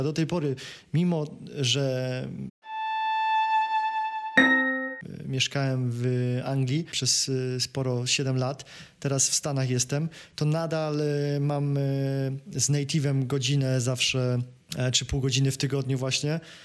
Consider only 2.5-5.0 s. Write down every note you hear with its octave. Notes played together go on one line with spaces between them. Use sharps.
A5
C4 A#6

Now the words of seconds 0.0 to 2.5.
do tej pory, mimo że